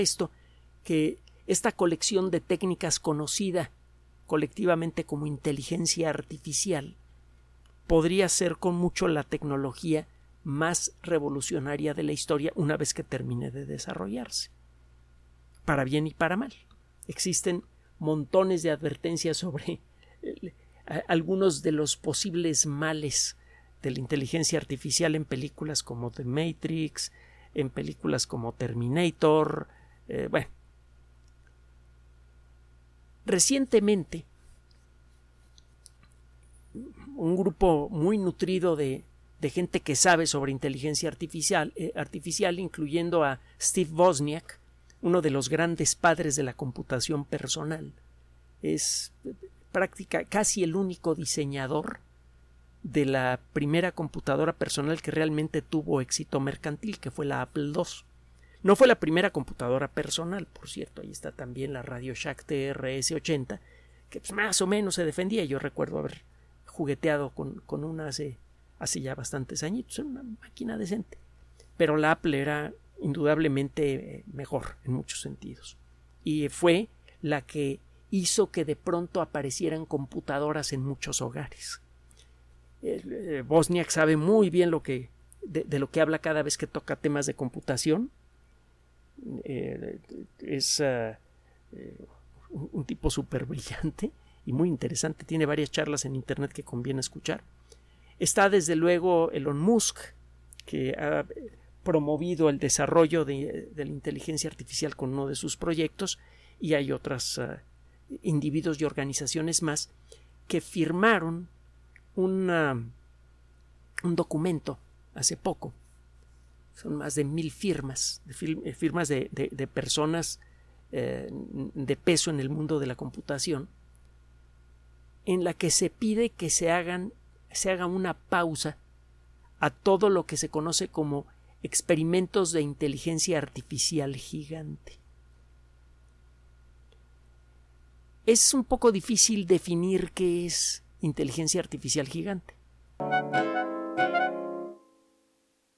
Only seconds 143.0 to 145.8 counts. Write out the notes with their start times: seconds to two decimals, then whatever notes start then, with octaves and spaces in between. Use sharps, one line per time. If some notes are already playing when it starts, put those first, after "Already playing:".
Already playing: D3 F#3 A3 C#4
143.12 F#5
143.33 G#3 C4 E4 A4 F#5
143.55 F#5
143.97 F3 G#3 C#4 F4 F#5
144.14 F5
144.20 F#5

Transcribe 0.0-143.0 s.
esto que esta colección de técnicas conocida colectivamente como inteligencia artificial podría ser con mucho la tecnología más revolucionaria de la historia una vez que termine de desarrollarse. Para bien y para mal. Existen montones de advertencias sobre algunos de los posibles males de la inteligencia artificial en películas como The Matrix, en películas como Terminator, eh, bueno. Recientemente, un grupo muy nutrido de, gente que sabe sobre inteligencia artificial, eh, artificial, incluyendo a Steve Wozniak, uno de los grandes padres de la computación personal. Es práctica casi el único diseñador de la primera computadora personal que realmente tuvo éxito mercantil, que fue la Apple II. No fue la primera computadora personal, por cierto, ahí está también la Radio Shack TRS-80, que pues, más o menos se defendía. Yo recuerdo haber jugueteado con, con una hace, hace ya bastantes añitos, una máquina decente. Pero la Apple era indudablemente eh, mejor en muchos sentidos. Y fue la que hizo que de pronto aparecieran computadoras en muchos hogares. Eh, Bosniak sabe muy bien lo que, de, lo que habla cada vez que toca temas de computación. Eh, es eh, un, tipo súper brillante y muy interesante. Tiene varias charlas en Internet que conviene escuchar. Está desde luego Elon Musk, que ha promovido el desarrollo de, la inteligencia artificial con uno de sus proyectos y hay otros ah, individuos y organizaciones más que firmaron un documento hace poco. Son más de mil firmas, de firmas de, personas eh, de peso en el mundo de la computación, en la que se pide que se hagan se haga una pausa a todo lo que se conoce como experimentos de inteligencia artificial gigante. Es un poco difícil definir qué es inteligencia artificial gigante.